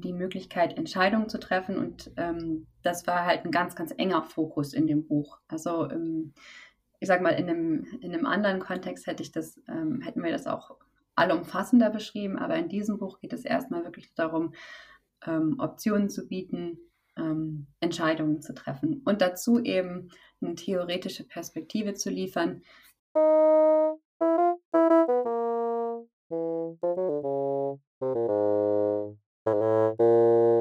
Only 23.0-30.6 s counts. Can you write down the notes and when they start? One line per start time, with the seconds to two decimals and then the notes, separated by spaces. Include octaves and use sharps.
23.16 D#4
24.21 E4
24.38 F4
24.74 E4
24.90 E4
25.08 B3
25.25 A#3
26.32 E3
26.83 F3
26.97 F#3
27.09 D3
27.24 C#3
28.02 C3
28.15 A#2
28.28 G#2
29.47 A2
29.54 G#2
29.61 A2
30.00 A#2